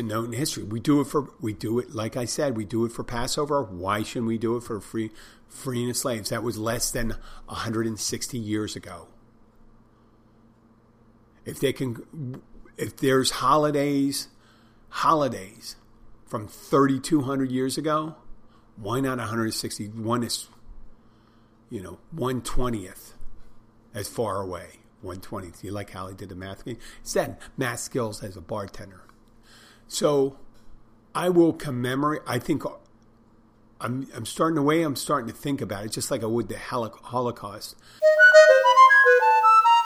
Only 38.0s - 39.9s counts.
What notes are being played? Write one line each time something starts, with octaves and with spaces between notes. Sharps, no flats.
D#5
F#6
D#5
C5
B5
C6
G#6
B4
A5
E6
A#5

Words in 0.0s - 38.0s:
a note in history. We do it for we do it like I said, we do it for Passover. Why shouldn't we do it for free freeing the slaves? That was less than 160 years ago. If they can if there's holidays holidays from 3200 years ago, why not 160 one is you know, 120th as far away. 120th. You like how he did the math? He said math skills as a bartender. So I will commemorate. I think I'm, I'm starting the way I'm starting to think about it, just like I would the Holocaust.